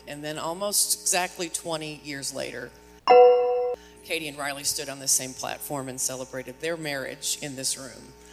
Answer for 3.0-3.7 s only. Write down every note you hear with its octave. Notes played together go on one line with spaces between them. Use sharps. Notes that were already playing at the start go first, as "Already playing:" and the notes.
B4 F#5 B5